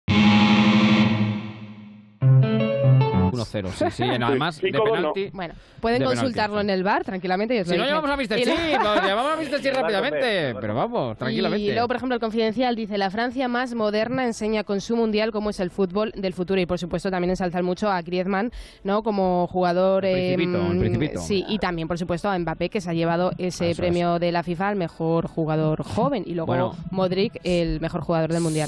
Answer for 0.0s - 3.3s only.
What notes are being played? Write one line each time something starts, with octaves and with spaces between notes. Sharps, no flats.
A2 G#3
C3
A3
C#5
C3
A4
F#2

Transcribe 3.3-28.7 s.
1-0. Sí, sí, en- además de Cinco, dos, penalti. Bueno, pueden de consultarlo en el bar tranquilamente. y os lo Si no, llamamos a Mr. Lo llamamos a Mr. Chip rápidamente. Pero vamos, tranquilamente. Y luego, por ejemplo, el Confidencial dice, la Francia más moderna enseña con su mundial cómo es el fútbol del futuro y, por supuesto, también ensalzan mucho a Griezmann, ¿no? Como jugador... El Principito, eh, el Principito. Sí, y también, por supuesto, a Mbappé, que se ha llevado ese Eso premio de la FIFA al mejor jugador joven. Y luego Bueno. Modric, el mejor jugador del mundial.